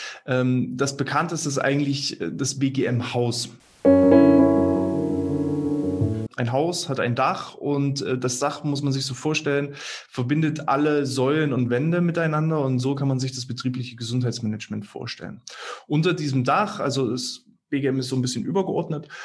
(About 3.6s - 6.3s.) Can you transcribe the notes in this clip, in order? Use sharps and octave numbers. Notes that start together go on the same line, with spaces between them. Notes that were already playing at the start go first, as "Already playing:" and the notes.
F#2 C#4
F#2
C#4 E4
D3
F#2 C#4 E4
F#2
F#2
D3
F#2
D3
D3
D3
F#2
A2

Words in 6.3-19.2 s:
Ein Haus hat ein Dach und äh, das Dach, muss man sich so vorstellen, verbindet alle Säulen und Wände miteinander und so kann man sich das betriebliche Gesundheitsmanagement vorstellen. Unter diesem Dach, also es BGM ist so ein bisschen übergeordnet.